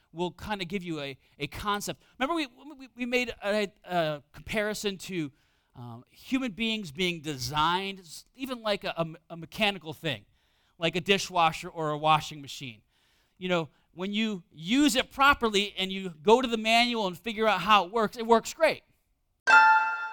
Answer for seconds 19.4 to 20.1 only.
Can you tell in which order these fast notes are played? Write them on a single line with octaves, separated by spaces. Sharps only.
G6 A5 F6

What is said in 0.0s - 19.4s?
will kind of give you a, a concept. Remember, we, we, we made a, a comparison to um, human beings being designed, even like a, a, a mechanical thing, like a dishwasher or a washing machine. You know, when you use it properly and you go to the manual and figure out how it works, it works great.